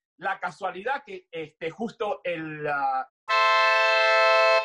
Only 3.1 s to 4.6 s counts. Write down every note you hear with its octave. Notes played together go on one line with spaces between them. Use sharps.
A4 C5 E5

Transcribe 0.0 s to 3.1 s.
la casualidad que este, justo el, ah,